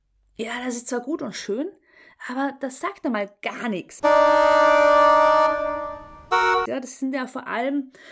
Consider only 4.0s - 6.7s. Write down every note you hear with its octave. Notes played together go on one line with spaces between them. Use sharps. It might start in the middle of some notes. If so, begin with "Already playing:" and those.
D4 D#4 D5
F#4 A#4 F#5 E6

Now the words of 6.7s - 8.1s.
Ja, das sind ja vor allem